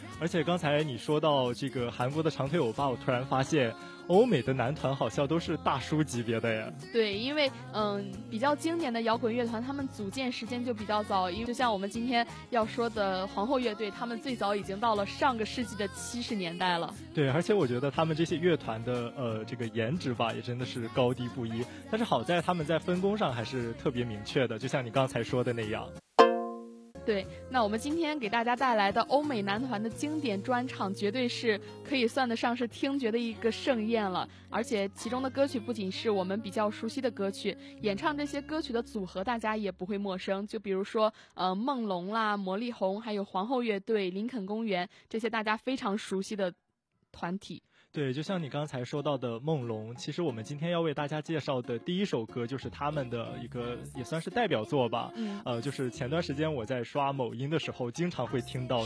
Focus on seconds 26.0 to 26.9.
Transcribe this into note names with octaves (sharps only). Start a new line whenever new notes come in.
A#3 F4 C5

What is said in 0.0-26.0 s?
而且刚才你说到这个韩国的长腿欧巴，我突然发现欧美的男团好像都是大叔级别的呀。对，因为嗯，比较经典的摇滚乐团，他们组建时间就比较早，因为就像我们今天要说的皇后乐队，他们最早已经到了上个世纪的七十年代了。对，而且我觉得他们这些乐团的呃这个颜值吧，也真的是高低不一。但是好在他们在分工上还是特别明确的，就像你刚才说的那样。